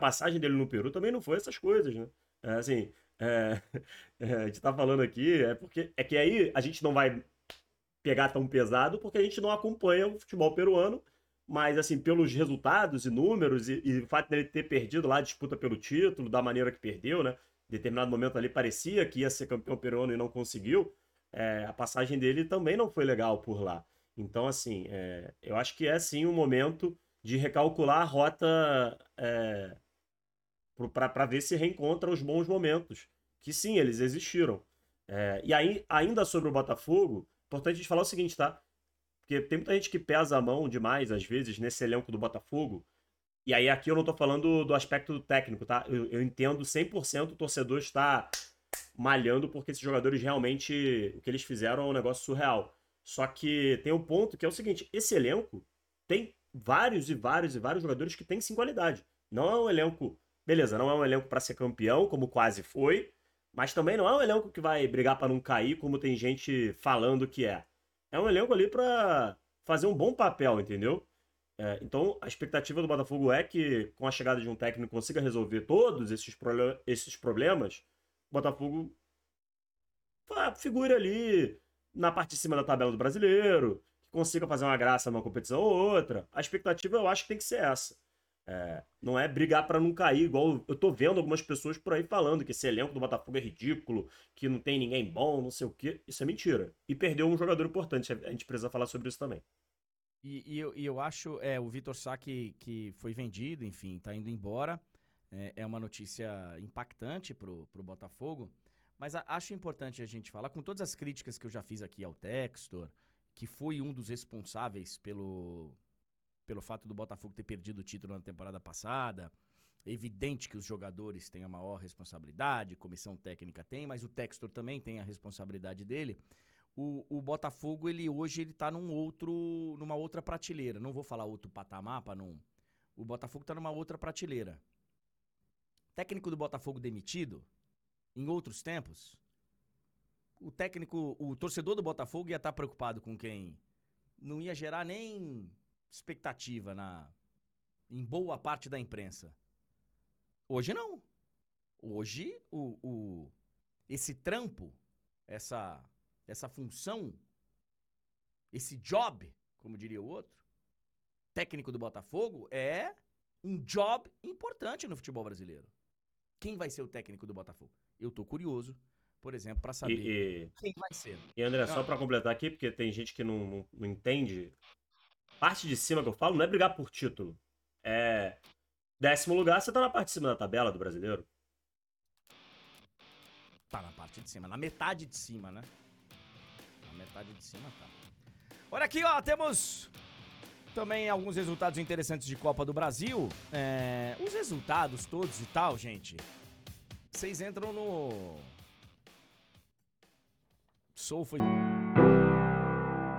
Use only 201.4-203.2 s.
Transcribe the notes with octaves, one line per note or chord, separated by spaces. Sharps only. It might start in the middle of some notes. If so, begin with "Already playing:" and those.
Already playing: A2 F#3 F#5
C2 C3 E3 G3